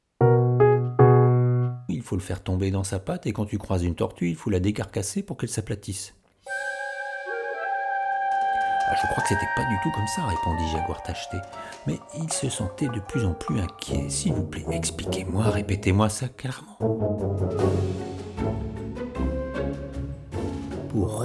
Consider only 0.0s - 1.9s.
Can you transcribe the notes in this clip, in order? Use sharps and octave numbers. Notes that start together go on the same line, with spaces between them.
B2 A#4
G#4
B2 G#4